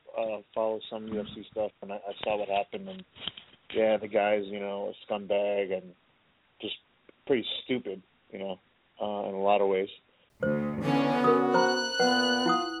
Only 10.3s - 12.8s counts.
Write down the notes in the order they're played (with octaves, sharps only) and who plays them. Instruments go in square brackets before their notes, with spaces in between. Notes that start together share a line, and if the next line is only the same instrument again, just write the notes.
[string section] D2 [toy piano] C5
[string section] D3 C#4 [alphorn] E3 [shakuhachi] B3
[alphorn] F#4 [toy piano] A#4 D#6
[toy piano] C5 A#5 B5 [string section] F#6
[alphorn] A#2 [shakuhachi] B3 [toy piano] B4 F#5
[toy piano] E4 F#5 D#6 [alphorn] F4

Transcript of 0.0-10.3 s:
uh, follow some UFC stuff, and I, I saw what happened, and yeah, the guy's you know a scumbag and just pretty stupid, you know, uh, in a lot of ways.